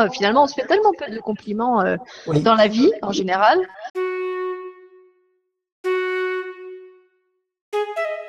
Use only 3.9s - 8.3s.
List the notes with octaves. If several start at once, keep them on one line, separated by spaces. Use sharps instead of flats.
F#4
F#4
G#4
E5
D#5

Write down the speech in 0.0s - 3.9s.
Euh, finalement, on se fait tellement peu de compliments euh, dans la vie en général.